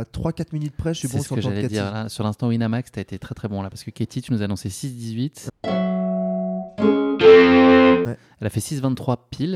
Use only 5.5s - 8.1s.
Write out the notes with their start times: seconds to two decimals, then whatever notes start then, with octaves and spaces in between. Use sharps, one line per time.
5.64 F#3 E5
6.78 G#3 C#4 G#4
7.21 F3 C4 A4